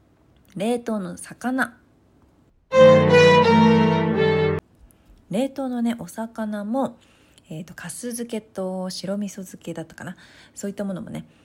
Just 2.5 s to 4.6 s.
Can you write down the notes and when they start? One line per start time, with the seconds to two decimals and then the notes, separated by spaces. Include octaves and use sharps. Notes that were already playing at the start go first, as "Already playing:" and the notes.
2.74 G2 D#3 F#3 A3 C5
3.10 B4
3.44 G2 E3 A3 A#4
4.14 F#2 D#3 G3 A4